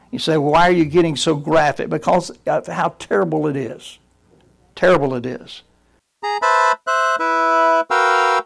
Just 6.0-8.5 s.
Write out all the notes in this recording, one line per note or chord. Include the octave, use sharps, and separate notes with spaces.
G#4 A#5
B4 C5 E5 A5 B5
C5 E5 F#6
E4 B4 E5
F#4 A#4 B4 F5 G5 E6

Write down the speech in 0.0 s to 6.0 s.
You say, why are you getting so graphic? Because of how terrible it is. Terrible it is.